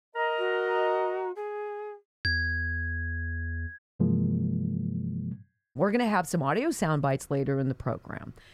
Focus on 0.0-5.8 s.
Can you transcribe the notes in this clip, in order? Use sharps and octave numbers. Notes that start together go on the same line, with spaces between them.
A#4 D#5 A#5
F#4
G#4
E2 G#6
G2 C3 E3 F3 G#3 A#3